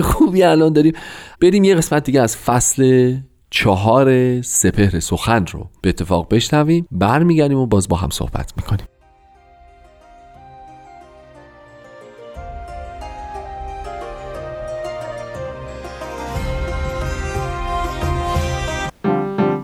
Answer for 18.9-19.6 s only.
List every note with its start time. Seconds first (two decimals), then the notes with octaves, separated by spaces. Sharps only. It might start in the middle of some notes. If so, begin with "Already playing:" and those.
19.04 D3 F3 G3 C4 F4
19.38 D3 F3 G3 C4 F4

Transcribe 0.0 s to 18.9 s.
خوبی الان داریم. بریم یه قسمت دیگه از فصل چهار سپهر سخن رو به اتفاق بشنویم برمیگردیم و باز با هم صحبت می‌کنیم.